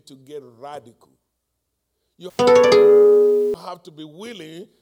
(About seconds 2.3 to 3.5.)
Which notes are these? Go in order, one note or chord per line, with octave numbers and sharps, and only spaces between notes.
B3
A4
C#5
D5
G#4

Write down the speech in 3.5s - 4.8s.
have to be willing